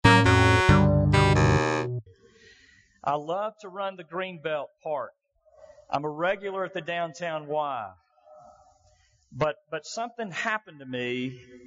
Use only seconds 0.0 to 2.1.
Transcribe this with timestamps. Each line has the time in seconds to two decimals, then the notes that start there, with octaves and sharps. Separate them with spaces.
0.05 A2 F#3 A#3 C#4
0.25 F2 F#3
0.69 C#2 G2 D3 G3
1.13 B2 G3
1.35 D#2